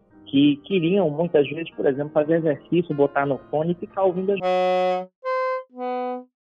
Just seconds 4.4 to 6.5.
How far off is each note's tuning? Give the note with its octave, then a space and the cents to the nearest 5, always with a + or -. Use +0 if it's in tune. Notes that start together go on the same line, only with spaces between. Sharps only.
F#3 -20
C5 -20
B3 +20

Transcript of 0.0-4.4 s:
que queriam muitas vezes, por exemplo, fazer exercício, botar no fone e ficar ouvindo as